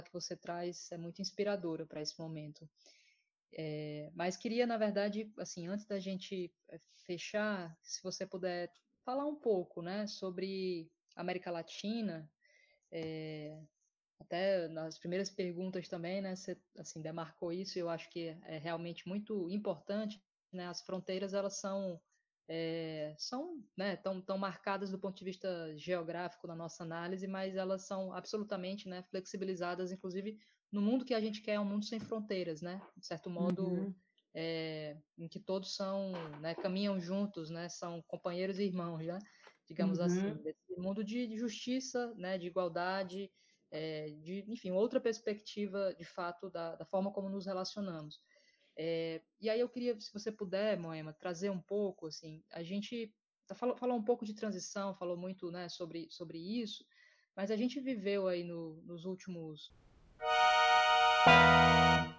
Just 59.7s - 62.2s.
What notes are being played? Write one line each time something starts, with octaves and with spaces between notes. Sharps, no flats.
A#4 D#5 F#5
E2 B4 F5